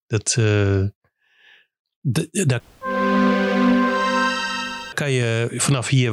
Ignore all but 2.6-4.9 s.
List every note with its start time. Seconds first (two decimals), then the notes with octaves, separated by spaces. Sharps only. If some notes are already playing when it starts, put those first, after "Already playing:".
2.83 G3 B3 C5
3.82 A#5 E6 G6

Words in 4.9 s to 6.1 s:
kan je vanaf hier